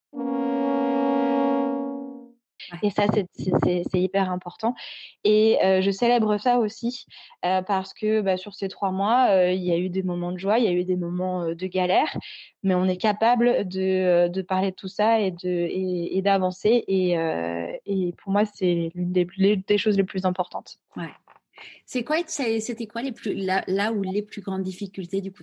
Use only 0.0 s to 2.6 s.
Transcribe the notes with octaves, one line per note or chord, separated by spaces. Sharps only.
A#3 B3 C#4